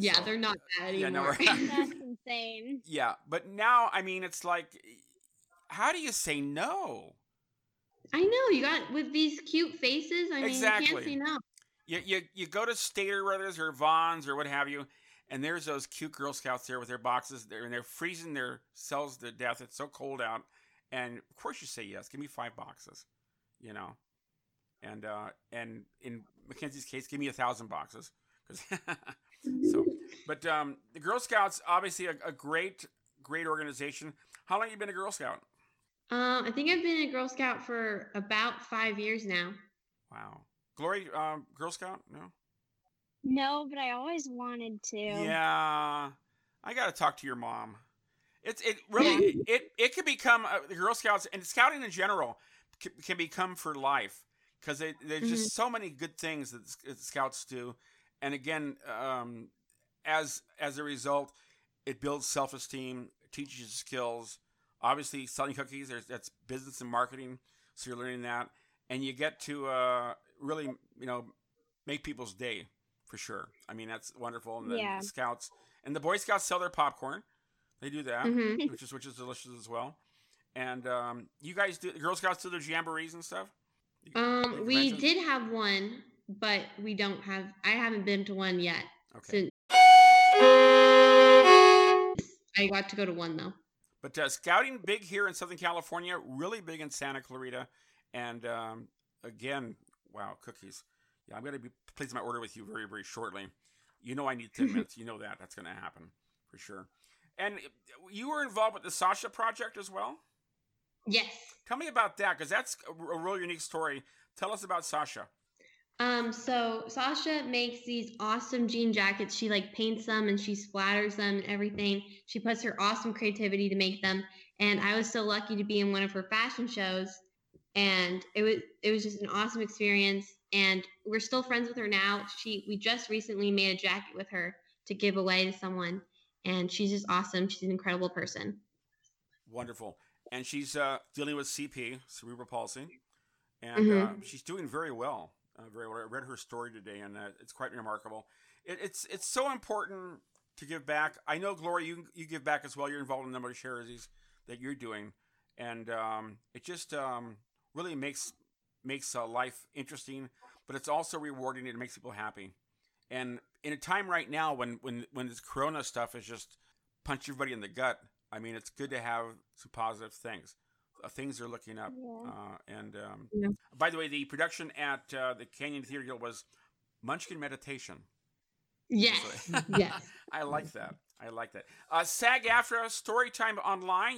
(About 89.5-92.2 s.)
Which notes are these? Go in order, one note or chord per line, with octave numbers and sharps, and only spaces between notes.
F#5
C4 G#4
F#4 G#4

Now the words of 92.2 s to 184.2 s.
since I got to go to one though. But uh, scouting big here in Southern California, really big in Santa Clarita, and um, again, wow, cookies. Yeah, I'm going to be placing my order with you very, very shortly. You know I need Thin Mints. You know that. That's going to happen for sure. And uh, you were involved with the Sasha project as well. Yes. Tell me about that because that's a, a real unique story. Tell us about Sasha. Um, so Sasha makes these awesome jean jackets. She like paints them and she splatters them and everything. She puts her awesome creativity to make them. And I was so lucky to be in one of her fashion shows. And it was it was just an awesome experience. And we're still friends with her now. She we just recently made a jacket with her to give away to someone. And she's just awesome. She's an incredible person. Wonderful. And she's uh, dealing with CP, cerebral palsy, and uh, she's doing very well. Uh, very well. I read her story today, and uh, it's quite remarkable. It, it's it's so important to give back. I know, Gloria, you you give back as well. You're involved in a number of charities that you're doing, and um, it just um, really makes makes uh, life interesting, but it's also rewarding. It makes people happy. And in a time right now when when when this Corona stuff is just punch everybody in the gut, I mean, it's good to have some positive things. Uh, things are looking up. Yeah. Uh, and um, Yeah. by the way, the production at uh, the Canyon Theater Guild was Munchkin Meditation. Yes. yes. I like that. I like that. Uh, SAG AFTRA Storytime Online.